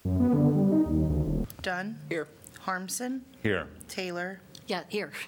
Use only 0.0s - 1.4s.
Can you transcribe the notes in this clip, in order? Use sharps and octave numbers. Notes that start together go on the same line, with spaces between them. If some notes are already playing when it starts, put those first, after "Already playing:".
F#2
B3
D3
G3
D#4
D#2
D2
D#1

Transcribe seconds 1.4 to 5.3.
Dunn. Here. Harmsen, Here. Taylor, Yeah, here.